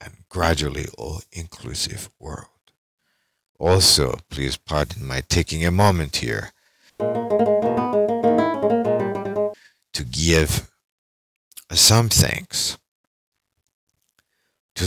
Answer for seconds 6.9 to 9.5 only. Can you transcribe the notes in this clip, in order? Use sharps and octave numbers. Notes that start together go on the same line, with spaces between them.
A#2 G#3
A#3
G#3
A#3
G#3
E2 B2 A#3
B3
G#3
A#3
E2 D#3 A#3
E4
C#4
G#3
A#3
A#2 G#3
G3
G3
G3
G#3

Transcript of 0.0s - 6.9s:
and gradually all-inclusive world. Also, please pardon my taking a moment here